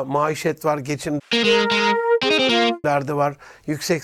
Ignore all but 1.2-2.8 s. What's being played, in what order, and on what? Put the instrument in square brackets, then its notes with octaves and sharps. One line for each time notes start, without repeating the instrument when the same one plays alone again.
[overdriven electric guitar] A#3
[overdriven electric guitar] G#3 [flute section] A#4
[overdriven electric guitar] G#3
[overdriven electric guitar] C4 [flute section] G#4
[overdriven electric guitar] D#4
C4
[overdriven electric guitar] A#3 [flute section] F4